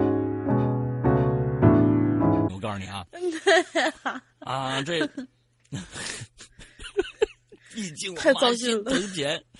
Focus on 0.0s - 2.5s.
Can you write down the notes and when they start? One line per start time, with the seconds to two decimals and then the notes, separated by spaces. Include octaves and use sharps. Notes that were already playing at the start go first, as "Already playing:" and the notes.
Already playing: G#2 G#3 C#4 F#4
0.46 B2 G#3 C#4
1.04 C#2 B2 A3 C#4 F#4
1.62 A2 E3 B3 D4 F#4
2.20 G#2 E3 G#3 C#4 E4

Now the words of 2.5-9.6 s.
我告诉你啊，啊这。毕竟太糟心疼钱，